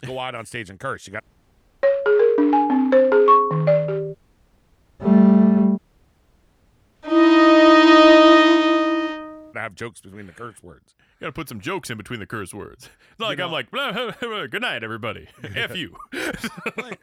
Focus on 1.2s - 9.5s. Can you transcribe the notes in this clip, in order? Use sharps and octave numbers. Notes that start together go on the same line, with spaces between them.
C#5
G#4
A#4
D4
G#5
C4
C5
G#4
C#6
D#3
D5
G4
G3 A3
D#4 E4 D#5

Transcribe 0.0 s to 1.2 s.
go out on stage and curse. You got